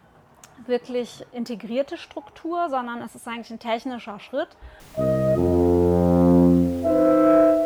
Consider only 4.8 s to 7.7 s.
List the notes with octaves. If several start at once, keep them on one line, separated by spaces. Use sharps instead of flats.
C2 D#5
F2
D#4 B4 C5 E5